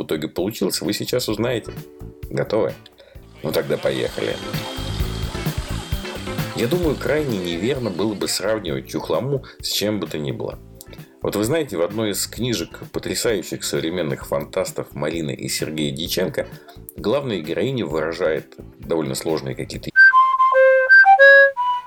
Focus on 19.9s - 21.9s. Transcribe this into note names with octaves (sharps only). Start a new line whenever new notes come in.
G6
C6
C6
C5
G6
G5
C#5
B5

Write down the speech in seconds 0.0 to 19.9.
итоге получился, вы сейчас узнаете. Готовы? Ну тогда поехали. Я думаю, крайне неверно было бы сравнивать чухлому с чем бы то ни было. Вот вы знаете, в одной из книжек потрясающих современных фантастов Марины и Сергея Диченко главная героиня выражает довольно сложные какие-то